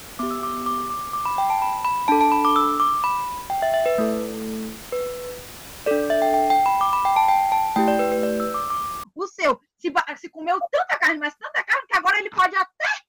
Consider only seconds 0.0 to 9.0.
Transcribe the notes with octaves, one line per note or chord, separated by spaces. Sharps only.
B3 G4 D6
E6
D6
D6
D6
D6
B5
G5
A5
B5
B5
D4 A4 A5
A5
B5
D6
E6
D6
B5
G5
E5
E5
B4
A3 E4 A4
B4
D4 A4 D5
E5
G5
G5
G5
B5
D6
B5
G5
A5
G5
A5
A3 E4 G4 G5
D5
B4
B4
D5
E6
D6
D6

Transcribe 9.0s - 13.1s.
O seu se, se comeu tanta carne, mas tanta carne, que agora ele pode até